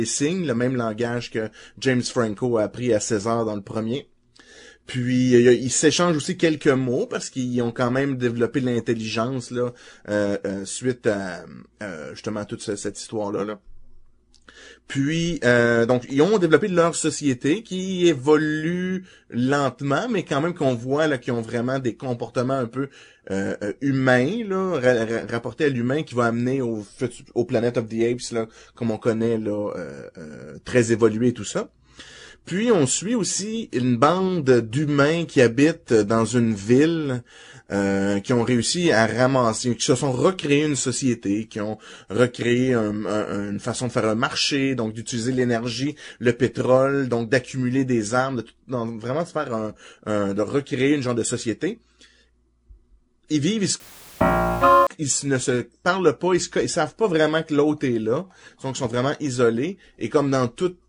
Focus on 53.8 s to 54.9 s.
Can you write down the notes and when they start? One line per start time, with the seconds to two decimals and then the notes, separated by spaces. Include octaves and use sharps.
54.21 A#1
54.61 C#4 F4 D#6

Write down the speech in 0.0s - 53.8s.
signes, le même langage que James Franco a appris à César dans le premier. Puis ils s'échangent aussi quelques mots parce qu'ils ont quand même développé de l'intelligence là euh, euh, suite à euh, justement toute ce- cette histoire là. là. Puis euh, donc ils ont développé leur société qui évolue lentement, mais quand même qu'on voit là qu'ils ont vraiment des comportements un peu euh, euh, humains là, ra- ra- rapportés à l'humain qui va amener au au Planet of the Apes là, comme on connaît là, euh, euh, très évolué et tout ça. Puis on suit aussi une bande d'humains qui habitent dans une ville, euh, qui ont réussi à ramasser, qui se sont recréés une société, qui ont recréé un- un- une façon de faire un marché, donc d'utiliser l'énergie, le pétrole, donc d'accumuler des armes, de tout- vraiment de faire un, un- de recréer une genre de société. Ils vivent,